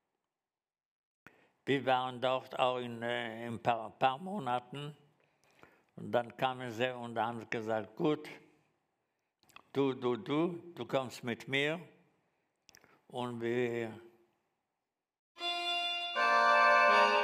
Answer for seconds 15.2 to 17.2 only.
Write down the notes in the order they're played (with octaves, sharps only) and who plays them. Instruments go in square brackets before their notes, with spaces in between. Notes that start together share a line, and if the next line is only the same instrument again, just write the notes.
[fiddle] F4 F5
[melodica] A#3 C5 F#5 [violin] D5 A5 [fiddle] D6
[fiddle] G#3 A#5